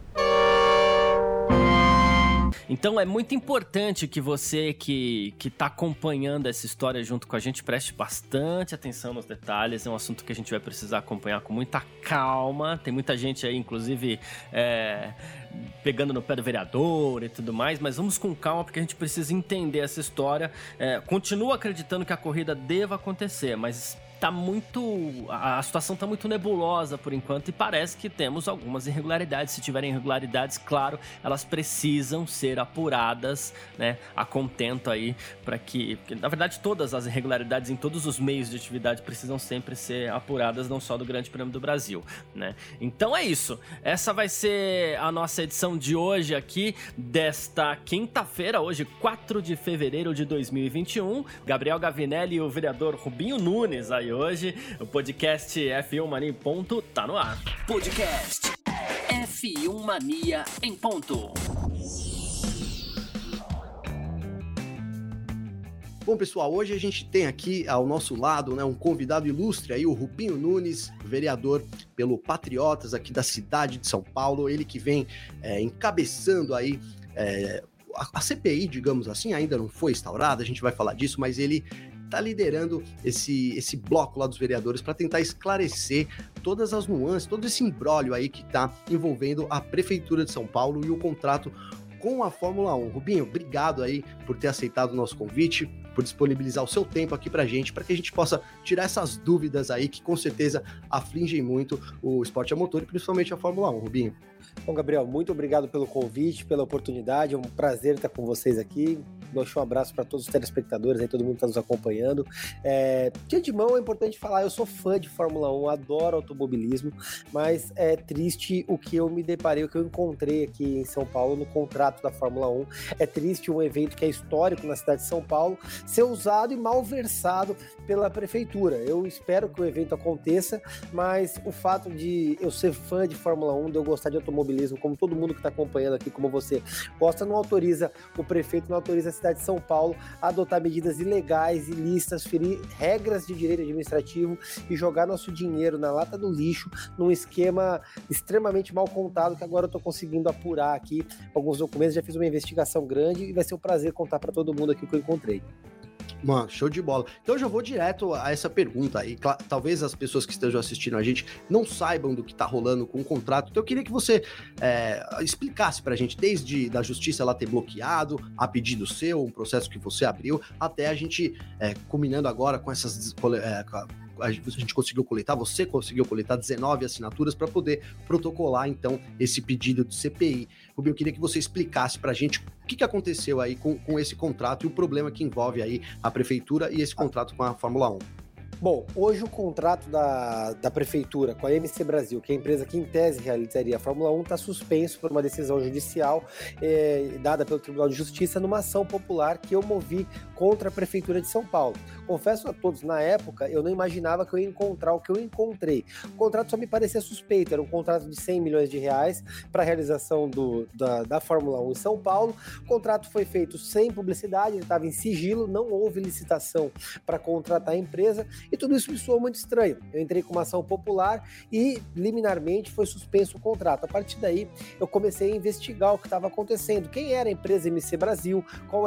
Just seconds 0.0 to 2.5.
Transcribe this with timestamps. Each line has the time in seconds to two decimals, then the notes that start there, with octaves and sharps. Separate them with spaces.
0.18 G3 A#4 C#5 D5
1.50 C2 F3 B3 C6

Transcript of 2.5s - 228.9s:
Então é muito importante que você que, que tá acompanhando essa história junto com a gente preste bastante atenção nos detalhes. É um assunto que a gente vai precisar acompanhar com muita calma. Tem muita gente aí, inclusive, é, pegando no pé do vereador e tudo mais, mas vamos com calma porque a gente precisa entender essa história. É, continuo acreditando que a corrida deva acontecer, mas tá muito. A, situação tá muito nebulosa por enquanto e parece que temos algumas irregularidades. Se tiverem irregularidades, claro, elas precisam ser apuradas, né? A contento aí, para que. Na verdade, todas as irregularidades em todos os meios de atividade precisam sempre ser apuradas, não só do Grande Prêmio do Brasil, né? Então é isso. Essa vai ser a nossa edição de hoje aqui, desta quinta-feira, hoje, 4 de fevereiro de 2021. Gabriel Gavinelli e o vereador Rubinho Nunes aí hoje. O podcast F1 Mania em ponto tá no ar. Podcast F1 Mania em ponto. Bom, pessoal, hoje a gente tem aqui ao nosso lado né, um convidado ilustre aí, o Rubinho Nunes, vereador pelo Patriotas aqui da cidade de São Paulo, ele que vem é, encabeçando aí é, a, a CPI, digamos assim, ainda não foi instaurada, a gente vai falar disso, mas ele está liderando esse, esse bloco lá dos vereadores para tentar esclarecer todas as nuances, todo esse imbróglio aí que está envolvendo a Prefeitura de São Paulo e o contrato com a Fórmula 1. Rubinho, obrigado aí por ter aceitado o nosso convite, por disponibilizar o seu tempo aqui pra gente, para que a gente possa tirar essas dúvidas aí que com certeza afligem muito o esporte a motor e principalmente a Fórmula 1, Rubinho. Bom, Gabriel, muito obrigado pelo convite, pela oportunidade, é um prazer estar com vocês aqui. Deixo um abraço para todos os telespectadores aí, todo mundo que está nos acompanhando. É, de antemão é importante falar, eu sou fã de Fórmula 1, adoro automobilismo, mas é triste o que eu me deparei, o que eu encontrei aqui em São Paulo no contrato da Fórmula 1. É triste um evento que é histórico na cidade de São Paulo ser usado e malversado pela prefeitura. Eu espero que o evento aconteça, mas o fato de eu ser fã de Fórmula 1, de eu gostar de automobilismo, como todo mundo que está acompanhando aqui, como você, gosta, não autoriza o prefeito, não autoriza a cidade de São Paulo a adotar medidas ilegais, ilícitas, ferir regras de direito administrativo e jogar nosso dinheiro na lata do lixo num esquema extremamente mal contado que agora eu estou conseguindo apurar aqui alguns documentos, já fiz uma investigação grande e vai ser um prazer contar para todo mundo aqui o que eu encontrei. Mano, show de bola. Então eu já vou direto a essa pergunta aí. Talvez as pessoas que estejam assistindo a gente não saibam do que tá rolando com o contrato. Então eu queria que você é, explicasse pra gente, desde da justiça ela ter bloqueado, a pedido seu, um processo que você abriu, até a gente é, culminando agora com essas. É, a gente conseguiu coletar, você conseguiu coletar 19 assinaturas para poder protocolar então esse pedido de CPI. Rubio, eu queria que você explicasse para a gente o que, que aconteceu aí com, com esse contrato e o problema que envolve aí a prefeitura e esse contrato com a Fórmula 1. Bom, hoje o contrato da, da prefeitura com a MC Brasil, que é a empresa que em tese realizaria a Fórmula 1, está suspenso por uma decisão judicial eh, dada pelo Tribunal de Justiça numa ação popular que eu movi contra a prefeitura de São Paulo. Confesso a todos, na época eu não imaginava que eu ia encontrar o que eu encontrei. O contrato só me parecia suspeito, era um contrato de 100 milhões de reais para a realização do, da, da Fórmula 1 em São Paulo. O contrato foi feito sem publicidade, ele estava em sigilo, não houve licitação para contratar a empresa e tudo isso me soou muito estranho. Eu entrei com uma ação popular e liminarmente foi suspenso o contrato. A partir daí eu comecei a investigar o que estava acontecendo, quem era a empresa MC Brasil, qual